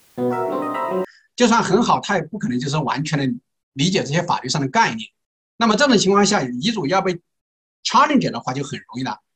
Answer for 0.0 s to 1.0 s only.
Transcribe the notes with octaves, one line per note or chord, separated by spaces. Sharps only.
B2 B3
F#4 A#4 E5
D3 G3 C4
D#5
C5 E5 A#5 B5
F3 F#3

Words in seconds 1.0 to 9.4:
就算很好，他也不可能就是完全的理解这些法律上的概念。那么这种情况下，遗嘱要被 challenge 的话就很容易了。